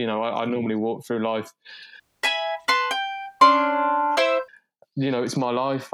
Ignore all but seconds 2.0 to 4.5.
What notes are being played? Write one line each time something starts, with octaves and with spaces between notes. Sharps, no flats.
E5 G#5 B5
B4 A5 C6
G5
C#4 D4 C6
E4 C5 E5 E6